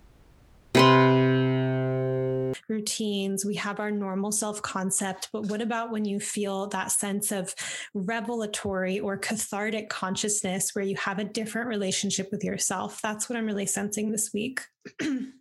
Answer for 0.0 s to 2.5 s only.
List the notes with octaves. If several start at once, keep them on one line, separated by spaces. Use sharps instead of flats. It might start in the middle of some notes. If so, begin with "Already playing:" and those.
C3 B4 C6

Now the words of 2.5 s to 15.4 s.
routines, we have our normal self concept. But what about when you feel that sense of revelatory or cathartic consciousness where you have a different relationship with yourself? That's what I'm really sensing this week.